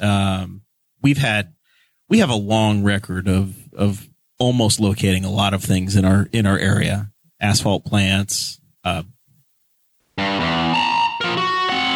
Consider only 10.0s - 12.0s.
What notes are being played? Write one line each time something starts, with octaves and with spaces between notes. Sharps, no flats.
G2
E2
A5 A#5
F3 A#4
F#4
C4 F#5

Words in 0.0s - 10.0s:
Um, we've had we have a long record of of almost locating a lot of things in our in our area. Asphalt plants, uh,